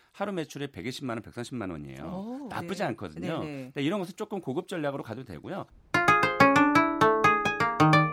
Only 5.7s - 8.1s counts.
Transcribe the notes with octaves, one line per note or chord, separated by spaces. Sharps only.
F4
G#4
C5
C#4
D4
E4
A3
G#4
G#5
A#3
D#3
D5